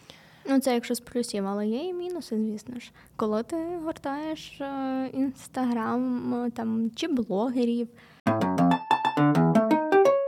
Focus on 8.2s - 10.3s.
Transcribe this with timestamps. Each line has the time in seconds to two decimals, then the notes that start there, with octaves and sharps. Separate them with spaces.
8.27 A2
8.41 F#2
8.58 F2
8.71 A5
8.91 A5
9.05 A5
9.17 D3
9.35 E2
9.55 A3
9.71 D#4
9.92 G4
10.05 C#5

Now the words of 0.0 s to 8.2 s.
Ну, це якщо з плюсів, але є і мінуси, звісно ж. Коли ти гортаєш інстаграм е, там чи блогерів,